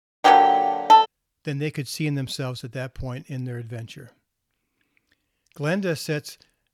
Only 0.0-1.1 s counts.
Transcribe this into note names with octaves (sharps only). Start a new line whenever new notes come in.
D3 F#3 A#3 G4
A4